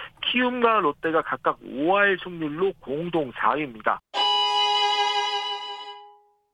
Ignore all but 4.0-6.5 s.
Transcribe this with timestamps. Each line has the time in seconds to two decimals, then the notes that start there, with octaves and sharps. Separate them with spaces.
4.14 G#4 B5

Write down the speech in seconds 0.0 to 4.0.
키움과 롯데가 각각 5할 승률로 공동 4위입니다.